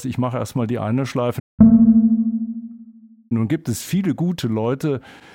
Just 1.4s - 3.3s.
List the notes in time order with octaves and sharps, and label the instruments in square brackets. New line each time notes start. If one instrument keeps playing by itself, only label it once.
[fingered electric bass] A3 A#3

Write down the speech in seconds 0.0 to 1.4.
Ich mache erstmal die eine Schleife.